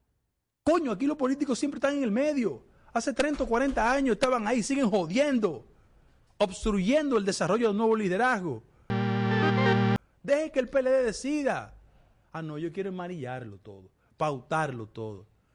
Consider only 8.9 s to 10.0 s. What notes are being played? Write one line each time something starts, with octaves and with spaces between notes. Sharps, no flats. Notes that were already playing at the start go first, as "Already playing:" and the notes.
Already playing: A#2 G3
A4
D#4 G4
C5
G4 A#4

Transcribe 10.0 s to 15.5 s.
Deje que el PLD decida. Ah, no, yo quiero marillarlo todo, pautarlo todo.